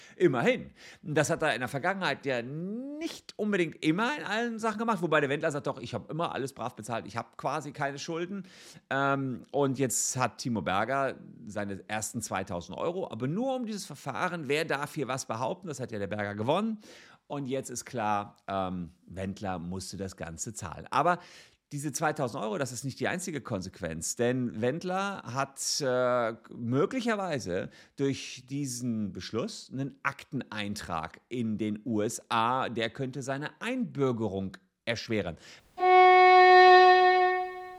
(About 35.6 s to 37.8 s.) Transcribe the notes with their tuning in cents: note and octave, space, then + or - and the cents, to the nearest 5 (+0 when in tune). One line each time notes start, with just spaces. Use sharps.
F#4 -15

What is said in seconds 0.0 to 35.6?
Immerhin. Das hat er in der Vergangenheit ja nicht unbedingt immer in allen Sachen gemacht. Wobei der Wendler sagt doch, ich habe immer alles brav bezahlt. Ich habe quasi keine Schulden. Ähm, und jetzt hat Timo Berger seine ersten 2000 Euro. Aber nur um dieses Verfahren, wer darf hier was behaupten? Das hat ja der Berger gewonnen. Und jetzt ist klar, ähm, Wendler musste das Ganze zahlen. Aber diese 2000 Euro, das ist nicht die einzige Konsequenz, denn Wendler hat äh, möglicherweise durch diesen Beschluss einen Akteneintrag in den USA, der könnte seine Einbürgerung erschweren.